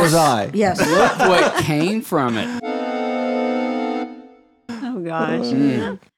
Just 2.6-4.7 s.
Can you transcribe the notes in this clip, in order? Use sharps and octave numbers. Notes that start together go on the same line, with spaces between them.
B3 C4 D#4 A4 F5 F#5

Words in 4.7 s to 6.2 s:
oh gosh. Mm.